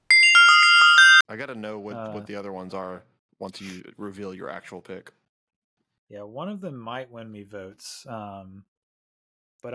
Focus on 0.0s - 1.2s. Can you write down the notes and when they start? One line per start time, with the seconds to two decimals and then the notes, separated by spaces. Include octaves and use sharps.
0.11 C7
0.23 F7
0.35 F6
0.49 D#6
0.63 C7
0.81 D#6
0.98 G6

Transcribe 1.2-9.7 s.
I got to know what, uh, what the other ones are once you reveal your actual pick. Yeah, one of them might win me votes. Um, but